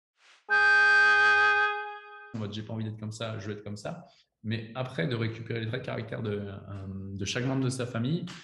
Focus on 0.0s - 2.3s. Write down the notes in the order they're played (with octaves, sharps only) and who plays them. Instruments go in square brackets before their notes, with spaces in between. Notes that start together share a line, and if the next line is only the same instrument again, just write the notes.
[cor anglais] G#4 [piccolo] G6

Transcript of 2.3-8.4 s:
On va dire, j'ai pas envie d'être comme ça, je veux être comme ça. Mais après, de récupérer les traits de caractère de chaque membre de sa famille